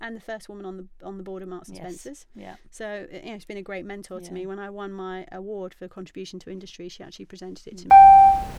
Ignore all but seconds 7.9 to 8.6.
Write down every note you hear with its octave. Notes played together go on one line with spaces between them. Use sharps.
G5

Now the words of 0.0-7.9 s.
and the first woman on the on the board of Marks and Yes. Spencers. Yeah. So you know, she's been a great mentor to me. When I won my award for contribution to industry, she actually presented it to Mm.